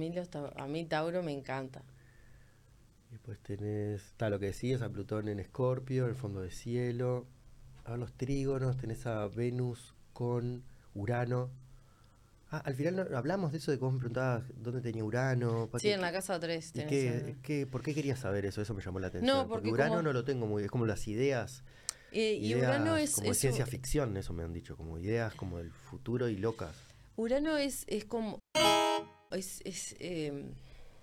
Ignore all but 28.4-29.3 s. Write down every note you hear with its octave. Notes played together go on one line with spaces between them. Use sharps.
D#4 E4 G#4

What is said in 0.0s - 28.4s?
mí, los a mí Tauro me encanta. Y después tenés, está lo que decías, a Plutón en Escorpio, en el fondo de cielo. A ver los trígonos, tenés a Venus con Urano. Ah, al final no- hablamos de eso de cómo me preguntabas dónde tenía Urano. Sí, en la casa 3. ¿Y qué, qué- por qué querías saber eso? Eso me llamó la atención. porque Urano como- no lo tengo muy... Es como las ideas... Eh, y ideas Urano es. como es ciencia ficción, eso me han dicho. Como ideas como del futuro y locas. Urano es, es como.